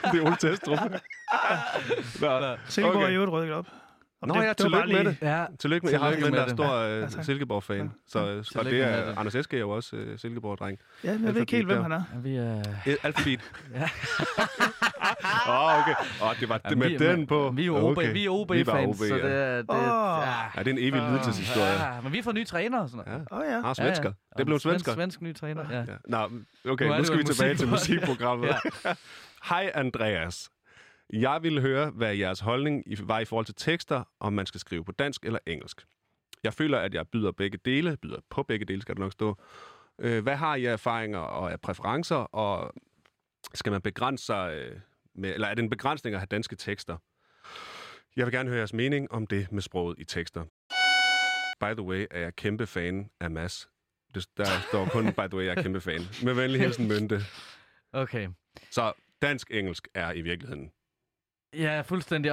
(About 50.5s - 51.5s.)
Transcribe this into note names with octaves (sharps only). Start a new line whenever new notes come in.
F#5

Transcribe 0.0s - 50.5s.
Det er Ole Testrup. Silkeborg er jo rykket op. Nå ja, tillykke med det. Ja, tillykke med Jeg har også en, der er stor uh, Silkeborg-fan. Så, ja. og det er, Anders Eske er jo også uh, Silkeborg-dreng. Ja, men jeg ved ikke helt, hvem han er. Ja, vi er... Alfabet. ja. Åh, oh, okay. Åh, oh, det var det med vi, den på. Vi er OB, okay. vi er OB-fans, så det er... Det, oh. ja. ja, det er en evig lidelseshistorie. Ja, men vi får nye træner og sådan noget. Åh, oh, ja. Ah, svensker. Ja, ja. Det blev svensker. Svensk ny træner, ja. ja. Nå, okay, nu, nu skal vi tilbage til musikprogrammet. Hej, Andreas. Jeg ville høre, hvad jeres holdning var i forhold til tekster, om man skal skrive på dansk eller engelsk. Jeg føler, at jeg byder begge dele, byder på begge dele, skal det nok stå. Øh, hvad har I erfaringer og præferencer, og skal man begrænse sig, øh, med, eller er det en begrænsning at have danske tekster? Jeg vil gerne høre jeres mening om det med sproget i tekster.